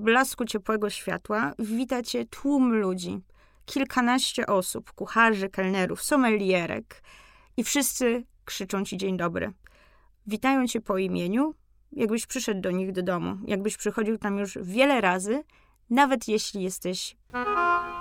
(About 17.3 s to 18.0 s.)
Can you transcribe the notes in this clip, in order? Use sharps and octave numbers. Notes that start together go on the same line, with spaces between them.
B3
G#4
F4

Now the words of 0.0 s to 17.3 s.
blasku ciepłego światła, wita cię tłum ludzi. Kilkanaście osób, kucharzy, kelnerów, sommelierek i wszyscy krzyczą ci dzień dobry. Witają cię po imieniu, jakbyś przyszedł do nich do domu, jakbyś przychodził tam już wiele razy, nawet jeśli jesteś